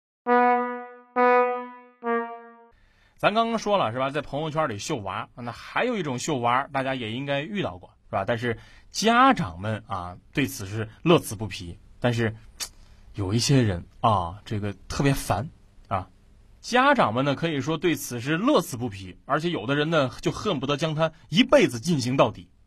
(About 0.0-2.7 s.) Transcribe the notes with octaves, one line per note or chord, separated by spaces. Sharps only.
B3
B3
A#3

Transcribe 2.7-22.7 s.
咱刚刚说了是吧，在朋友圈里秀娃，那还有一种秀娃，大家也应该遇到过吧？但是家长们啊，对此是乐此不疲。但是有一些人啊，这个特别烦啊，家长们呢可以说对此是乐此不疲，而且有的人呢就恨不得将他一辈子进行到底